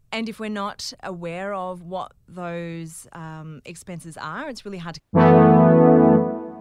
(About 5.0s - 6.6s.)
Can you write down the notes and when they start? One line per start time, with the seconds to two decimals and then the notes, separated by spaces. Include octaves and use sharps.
5.13 F#2 E3 A3 B3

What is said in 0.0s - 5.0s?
And if we're not aware of what those um, expenses are, it's really hard to